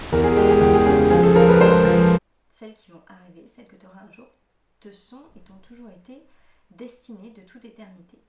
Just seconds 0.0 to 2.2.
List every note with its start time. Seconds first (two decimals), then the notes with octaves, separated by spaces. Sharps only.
0.12 E2 A#4
0.24 G#4
0.36 G#3 G4
0.49 G#4
0.61 E2 G4
0.74 G#4
0.86 C#3 G#4
1.10 F3 G#4
1.23 A4
1.35 F3 A#4
1.48 B4
1.60 G#3 C5
1.85 F3